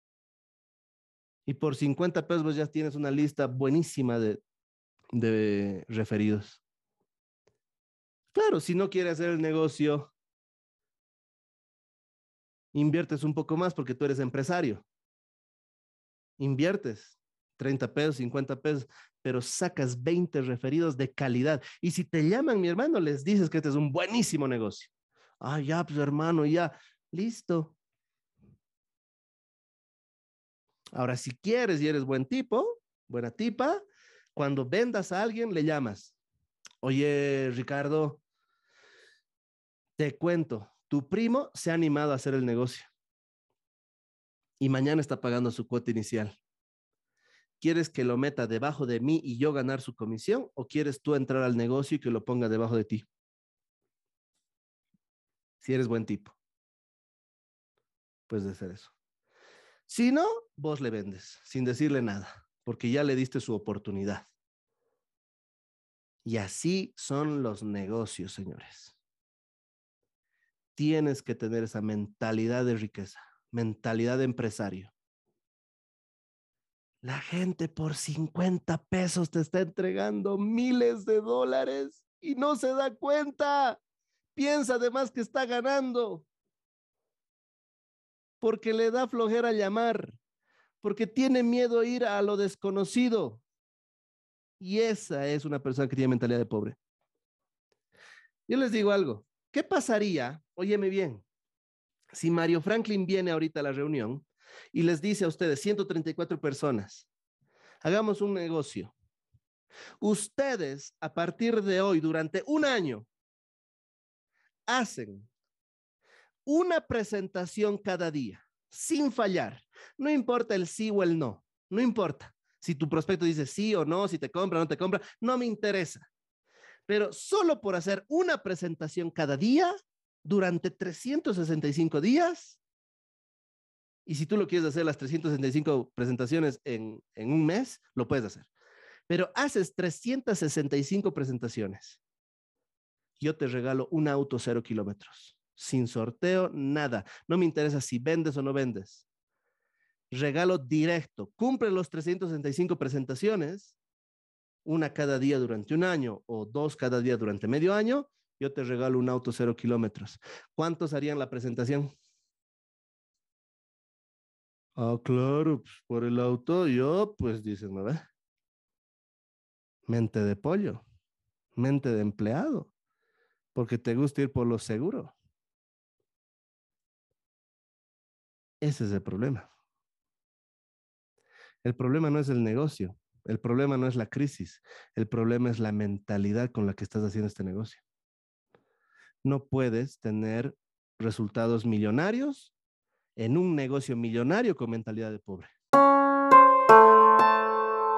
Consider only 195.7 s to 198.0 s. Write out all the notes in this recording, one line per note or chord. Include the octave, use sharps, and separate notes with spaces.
C#4
C5
A3
A5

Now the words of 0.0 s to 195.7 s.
Y por 50 pesos ya tienes una lista buenísima de, de referidos. Claro, si no quieres hacer el negocio, inviertes un poco más porque tú eres empresario. Inviertes. 30 pesos, 50 pesos, pero sacas 20 referidos de calidad. Y si te llaman, mi hermano, les dices que este es un buenísimo negocio. Ah, ya, pues hermano, ya, listo. Ahora, si quieres y eres buen tipo, buena tipa, cuando vendas a alguien, le llamas. Oye, Ricardo, te cuento, tu primo se ha animado a hacer el negocio y mañana está pagando su cuota inicial ¿Quieres que lo meta debajo de mí y yo ganar su comisión? ¿O quieres tú entrar al negocio y que lo ponga debajo de ti? Si eres buen tipo. Puedes hacer eso. Si no, vos le vendes sin decirle nada, porque ya le diste su oportunidad. Y así son los negocios, señores. Tienes que tener esa mentalidad de riqueza, mentalidad de empresario. La gente por 50 pesos te está entregando miles de dólares y no se da cuenta. Piensa además que está ganando. Porque le da flojera llamar, porque tiene miedo a ir a lo desconocido. Y esa es una persona que tiene mentalidad de pobre. Yo les digo algo. ¿Qué pasaría? Óyeme bien. Si Mario Franklin viene ahorita a la reunión y les dice a ustedes, 134 personas, hagamos un negocio. Ustedes, a partir de hoy, durante un año, hacen una presentación cada día, sin fallar. No importa el sí o el no, no importa. Si tu prospecto dice sí o no, si te compra o no te compra, no me interesa. Pero solo por hacer una presentación cada día durante 365 días, y si tú lo quieres hacer las 365 presentaciones en, en un mes, lo puedes hacer. Pero haces 365 presentaciones. Yo te regalo un auto cero kilómetros, sin sorteo, nada. No me interesa si vendes o no vendes regalo directo. Cumple los 365 presentaciones, una cada día durante un año o dos cada día durante medio año, yo te regalo un auto cero kilómetros. ¿Cuántos harían la presentación? Ah, claro, pues, por el auto, yo, pues dices, ¿no ve? Mente de pollo, mente de empleado, porque te gusta ir por lo seguro. Ese es el problema. El problema no es el negocio, el problema no es la crisis, el problema es la mentalidad con la que estás haciendo este negocio. No puedes tener resultados millonarios en un negocio millonario con mentalidad de pobre.